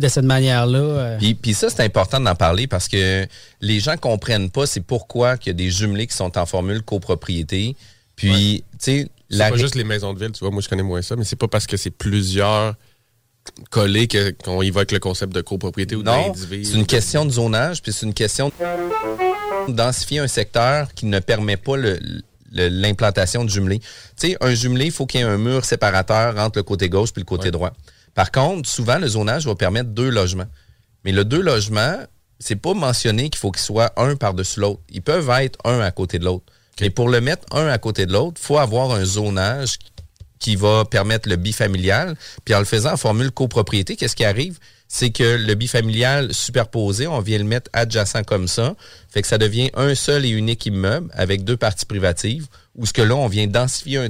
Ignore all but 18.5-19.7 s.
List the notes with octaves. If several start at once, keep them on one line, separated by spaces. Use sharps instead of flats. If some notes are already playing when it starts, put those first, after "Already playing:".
F3
F3
A4
A2
F#4
G#4
G3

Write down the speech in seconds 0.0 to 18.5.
de cette manière-là. Euh. Puis, ça, c'est important d'en parler parce que les gens comprennent pas c'est pourquoi qu'il y a des jumelés qui sont en formule copropriété. Puis, tu sais... C'est pas juste les maisons de ville, tu vois, moi je connais moins ça, mais c'est pas parce que c'est plusieurs collés qu'on y va avec le concept de copropriété ou Non, c'est une question de zonage, puis c'est une question